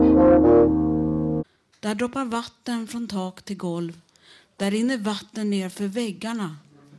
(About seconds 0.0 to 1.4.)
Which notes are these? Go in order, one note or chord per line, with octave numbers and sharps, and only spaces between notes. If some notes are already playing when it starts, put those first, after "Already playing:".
Already playing: D#2 D#3 C4 D#4 A#4
F3
A#2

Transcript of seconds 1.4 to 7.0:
Där droppar vatten från tak till golv. Där rinner vatten ner för väggarna.